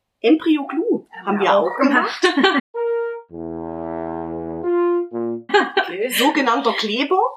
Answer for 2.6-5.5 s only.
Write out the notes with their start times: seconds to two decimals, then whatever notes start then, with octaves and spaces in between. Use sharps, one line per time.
2.75 A#4
3.32 E2
4.64 F4
5.11 A#2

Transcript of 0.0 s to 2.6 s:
Embryo Glue haben, wir auch gemacht.